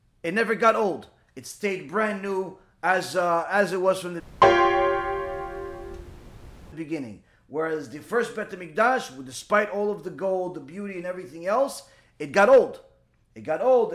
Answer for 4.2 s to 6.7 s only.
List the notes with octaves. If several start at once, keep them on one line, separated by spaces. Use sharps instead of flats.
F4 G4 C#5 G5 C6